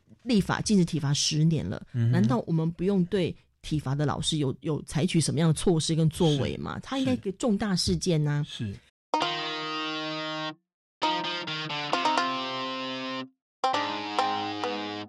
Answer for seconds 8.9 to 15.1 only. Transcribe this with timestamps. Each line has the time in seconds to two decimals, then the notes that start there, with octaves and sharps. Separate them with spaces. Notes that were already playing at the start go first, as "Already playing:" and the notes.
9.14 D#4
9.21 D#3 F4
11.03 F3 D#4
11.25 F3
11.48 D#3
11.70 D3
11.93 C3 F4
12.05 D#4
12.17 F4
13.64 C4
13.74 G#2 D4
14.19 C4
14.64 B3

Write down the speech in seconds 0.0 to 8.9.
立法禁止体罚十年了，嗯难道我们不用对体罚的老师有有采取什么样的措施跟作为吗？他应该给重大事件呢、是。